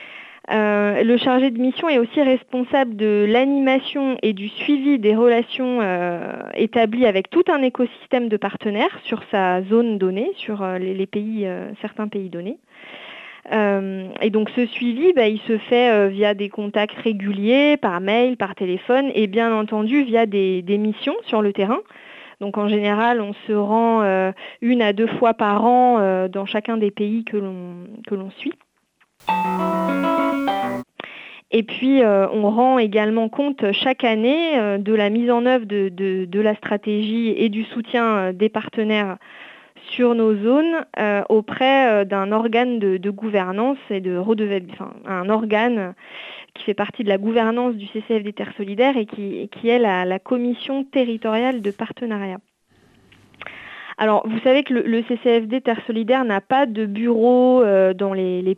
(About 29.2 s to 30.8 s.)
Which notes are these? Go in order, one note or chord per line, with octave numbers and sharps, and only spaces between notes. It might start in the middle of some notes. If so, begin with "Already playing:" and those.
F#3 A5
F#3
E4
F#3
C#4
E4
C#4
C#4
G3 G5
B2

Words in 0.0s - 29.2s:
Euh, le chargé de mission est aussi responsable de l'animation et du suivi des relations euh, établies avec tout un écosystème de partenaires sur sa zone donnée, sur euh, les, pays, certains pays donnés. Et donc ce suivi, bah, il se fait via des contacts réguliers, par mail, par téléphone et bien entendu via des missions sur le terrain. Donc en général, on se rend euh, une à deux fois par an euh, dans chacun des pays que l'on suit.